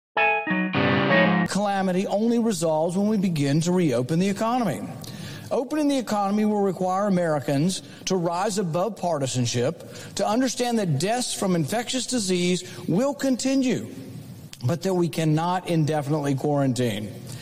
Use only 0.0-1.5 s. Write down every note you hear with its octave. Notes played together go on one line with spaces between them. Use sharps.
A4 E5 G#5
F#3 D#4
B1 G2 C#3 G3 B3
A2 F3 G#3 D#4 C#5
G#2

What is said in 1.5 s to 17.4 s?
calamity only resolves when we begin to reopen the economy. Opening the economy will require Americans to rise above partisanship, to understand that deaths from infectious disease will continue, but that we cannot indefinitely quarantine.